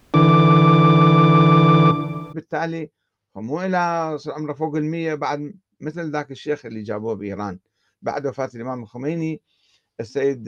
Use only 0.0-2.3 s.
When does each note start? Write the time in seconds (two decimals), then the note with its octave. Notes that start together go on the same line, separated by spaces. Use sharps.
0.14 D3 E3 D6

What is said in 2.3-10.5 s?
بالتالي مو إلى عمره فوق المية بعد مثل ذاك الشيخ اللي جابوه بإيران. بعد وفاة الإمام الخميني السيد